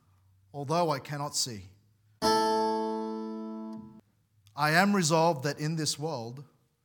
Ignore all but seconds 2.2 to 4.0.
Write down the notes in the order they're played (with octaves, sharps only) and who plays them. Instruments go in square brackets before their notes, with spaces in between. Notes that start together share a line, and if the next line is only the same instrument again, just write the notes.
[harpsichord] A3 E4 A4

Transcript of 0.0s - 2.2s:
although I cannot see.